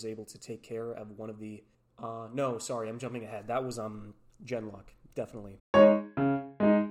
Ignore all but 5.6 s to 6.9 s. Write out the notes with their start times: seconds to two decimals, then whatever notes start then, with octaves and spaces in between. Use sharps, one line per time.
5.74 G#3 D#4 C#5
6.17 C#3
6.60 G#3 D#4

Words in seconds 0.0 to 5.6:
able to take care of one of the uh, no, sorry, I'm jumping ahead. That was um Genlock, definitely.